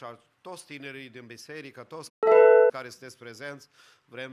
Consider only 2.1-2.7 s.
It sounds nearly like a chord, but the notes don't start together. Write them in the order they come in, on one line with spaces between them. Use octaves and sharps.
A4 E5 B4